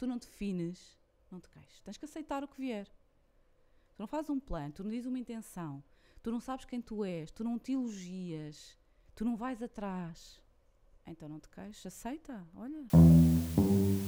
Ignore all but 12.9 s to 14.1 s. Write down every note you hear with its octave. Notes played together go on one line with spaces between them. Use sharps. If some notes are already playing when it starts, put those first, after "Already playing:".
E2
G2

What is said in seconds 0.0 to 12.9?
tu não defines, não te queixes. Tens que aceitar o que vier. Tu não fazes um plano, tu não dizes uma intenção, tu não sabes quem tu és, tu não te elogias, tu não vais atrás. Então não te queixes, aceita. Olha,